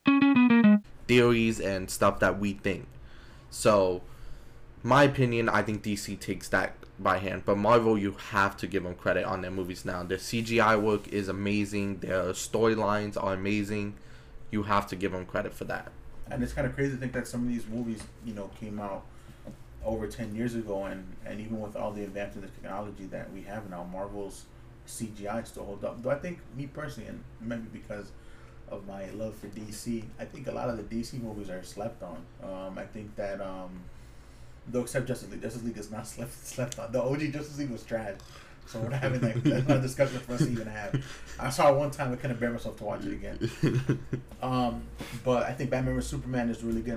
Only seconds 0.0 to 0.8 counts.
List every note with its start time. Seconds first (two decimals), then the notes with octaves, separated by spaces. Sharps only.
0.07 C#4
0.22 C#4
0.36 B3
0.50 A#3
0.64 G#3